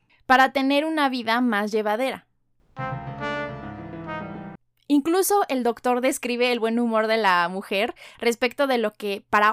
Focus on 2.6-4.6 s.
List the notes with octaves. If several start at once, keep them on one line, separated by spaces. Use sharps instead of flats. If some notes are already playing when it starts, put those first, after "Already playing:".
C#2 C4
C#2
C#2
A3 D4
A3
C#2
G#2
E3
E3
G#2 D#4
G3
G3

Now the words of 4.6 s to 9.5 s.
Incluso el doctor describe el buen humor de la mujer respecto de lo que para